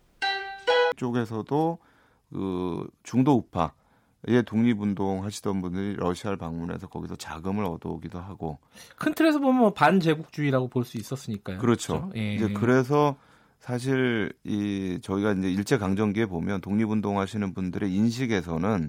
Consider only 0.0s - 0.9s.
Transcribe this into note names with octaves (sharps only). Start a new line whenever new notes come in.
G4
B4 E5 G#5